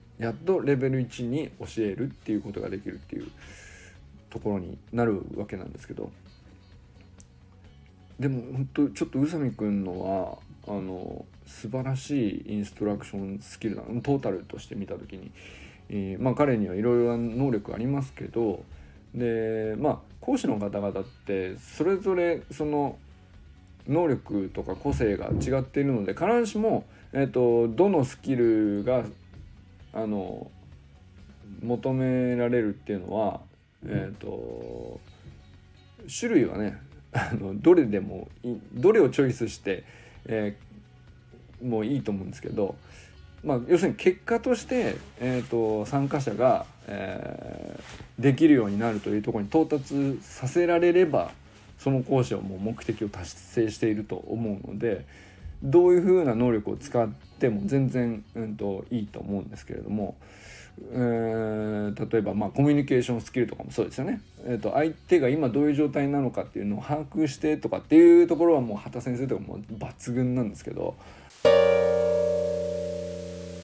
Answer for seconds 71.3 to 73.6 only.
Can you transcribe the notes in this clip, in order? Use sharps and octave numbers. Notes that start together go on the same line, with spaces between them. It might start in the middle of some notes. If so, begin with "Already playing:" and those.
F2 A#4 C#5 D5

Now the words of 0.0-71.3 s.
やっとレベル1に教えるっていうことができるっていう ところになるわけなんですけど。でも本当ちょっと宇佐美くんのはあの素晴らしいインストラクションスキルなのトータルとして見た時に、えー、まあ彼にはいろいろな能力ありますけどでまあ講師の方々ってそれぞれその能力とか個性が違っているので必ずしも、えーと、どのスキルがあの求められるっていうのはえっ、ー、と種類はねあのどれでもどれをチョイスして、えー、もういいと思うんですけど、まあ、要するに結果として、えーと、参加者が、えー、できるようになるというところに到達させられればその講師はもう目的を達成していると思うのでどういうふうな能力を使っても全然、うんと、いいと思うんですけれどもえー、例えばまあコミュニケーションスキルとかもそうですよね、えーと、相手が今どういう状態なのかっていうのを把握してとかっていうところはもう畑先生とかも抜群なんですけど